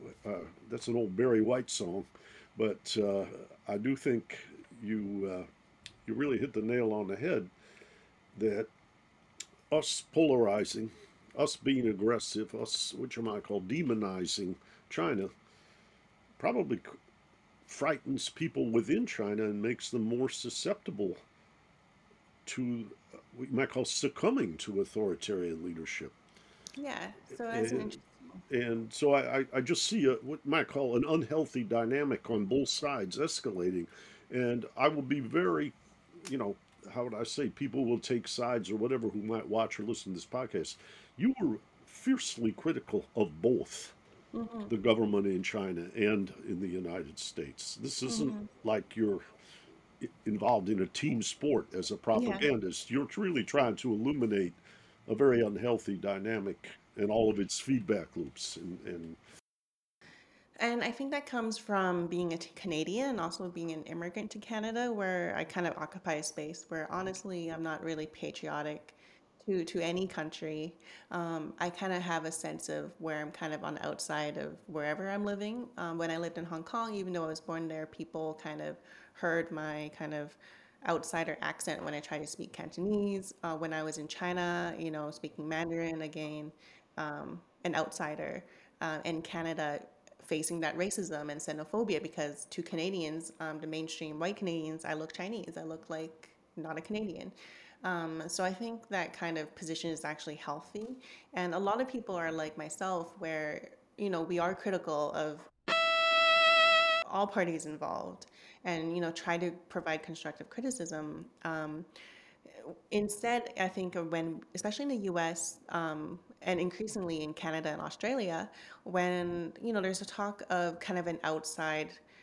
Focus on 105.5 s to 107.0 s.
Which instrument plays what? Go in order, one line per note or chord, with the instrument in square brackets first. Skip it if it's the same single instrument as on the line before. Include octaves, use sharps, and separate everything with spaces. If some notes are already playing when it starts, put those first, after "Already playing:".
[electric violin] E5